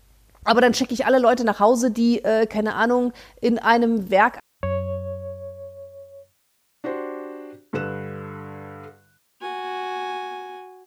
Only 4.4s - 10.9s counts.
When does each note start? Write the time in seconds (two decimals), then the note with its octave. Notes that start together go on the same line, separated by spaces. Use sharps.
4.63 F#2 C#5
6.84 D4 F#4 G4 C5
7.73 G2 D3 B4 F#6 E7
9.41 F#4 G#5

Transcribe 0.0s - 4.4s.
aber dann schicke ich alle Leute nach Hause, die, äh, keine Ahnung, in einem Werk